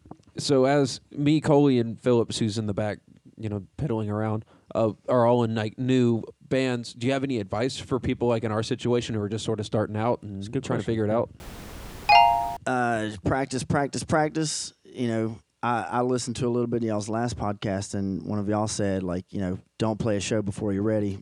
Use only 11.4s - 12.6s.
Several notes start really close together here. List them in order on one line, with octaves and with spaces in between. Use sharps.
G#5 F5 A#5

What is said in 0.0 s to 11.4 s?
So as me, Coley, and Phillips, who's in the back, you know, piddling around, uh, are all in like new bands. Do you have any advice for people like in our situation who are just sort of starting out and It's a good trying to figure it out?